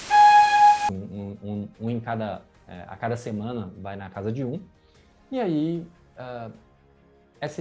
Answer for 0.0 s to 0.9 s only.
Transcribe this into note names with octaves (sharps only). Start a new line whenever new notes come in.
G#5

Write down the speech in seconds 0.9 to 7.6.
um, um, um, em cada, é, a cada semana vai na casa de um. E aí, uh, essa